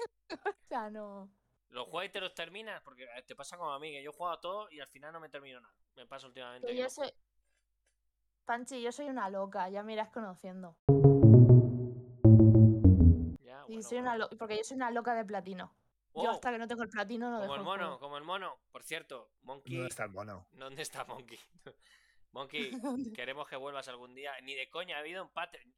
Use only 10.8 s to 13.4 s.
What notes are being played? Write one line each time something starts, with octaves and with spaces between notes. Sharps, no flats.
C#3
C#3
A2
B2
B2
A2
A2
A2
F#2
E2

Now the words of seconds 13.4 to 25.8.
Ya, Y bueno, soy bueno. una lo- Porque yo soy una loca de platino. Yo hasta que no tengo el platino no Como dejo el el mono, como el mono. Por cierto, Monkey. ¿Dónde está el mono? ¿Dónde está Monkey? Monkey, queremos que vuelvas algún día. Ni de coña ha habido empate.